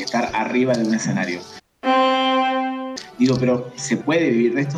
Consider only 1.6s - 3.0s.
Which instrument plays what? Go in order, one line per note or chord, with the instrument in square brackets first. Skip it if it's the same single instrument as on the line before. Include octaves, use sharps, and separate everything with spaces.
[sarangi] C4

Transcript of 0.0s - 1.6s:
estar arriba de un escenario.